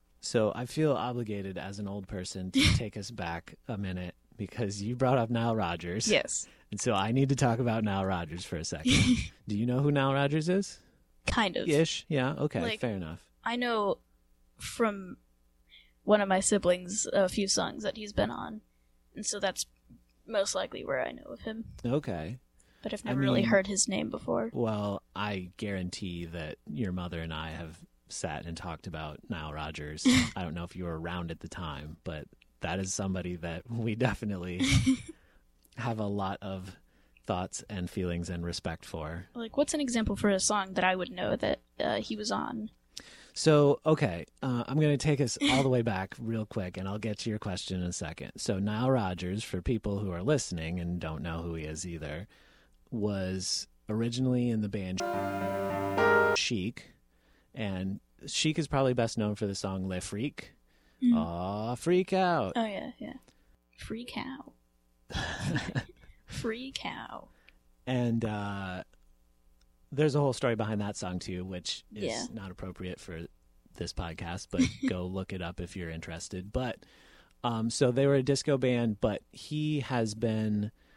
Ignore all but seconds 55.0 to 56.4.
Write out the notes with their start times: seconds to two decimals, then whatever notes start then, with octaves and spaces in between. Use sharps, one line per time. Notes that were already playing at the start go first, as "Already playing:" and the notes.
Already playing: G3 F4
55.13 G2
55.41 G3
55.70 G2
55.97 G#3 G4 A#4